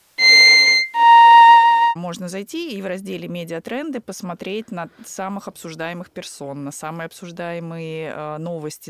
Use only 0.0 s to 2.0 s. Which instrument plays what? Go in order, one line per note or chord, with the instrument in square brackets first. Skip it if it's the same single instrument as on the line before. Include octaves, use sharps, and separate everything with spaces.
[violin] C7
A#5